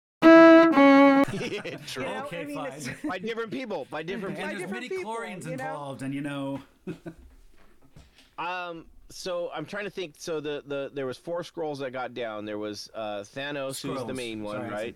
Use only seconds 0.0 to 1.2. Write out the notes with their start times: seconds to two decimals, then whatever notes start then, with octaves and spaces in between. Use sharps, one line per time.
0.22 E4
0.74 C#4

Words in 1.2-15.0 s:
Yeah, true. You know, Okay, I mean, fine. by different people, by different and by people. there's many midi people, chlorians you know? involved, and you know. Um, so I'm trying to think. So the the there was four Skrulls that got down. There was uh, Thanos, who's the main one, Sorry, I said right?